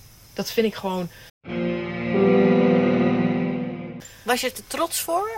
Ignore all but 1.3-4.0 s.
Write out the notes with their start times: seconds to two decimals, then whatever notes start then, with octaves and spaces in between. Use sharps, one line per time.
1.46 D#2 A#2 F3
2.14 G3 B3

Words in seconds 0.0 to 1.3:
Dat vind ik gewoon.